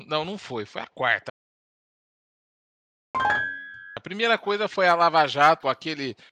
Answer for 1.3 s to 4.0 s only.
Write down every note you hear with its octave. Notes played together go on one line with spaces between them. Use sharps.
C6
G6
G#5
G#6
G6